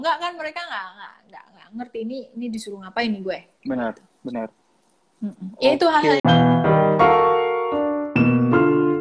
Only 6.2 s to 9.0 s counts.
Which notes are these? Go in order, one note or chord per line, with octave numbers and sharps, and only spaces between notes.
B2 E3 B3 F5 G6 G7
D#3 G3
F#4 A4 A#4 F5 A#5 C#6
D4
B2 A#3 E7
D3 F4 C6 F6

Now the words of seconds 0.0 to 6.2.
enggak kan mereka nggak nggak nggak ngerti ini ini disuruh ngapain nih gue. Benar benar. Mm -mm. ya itu hal-hal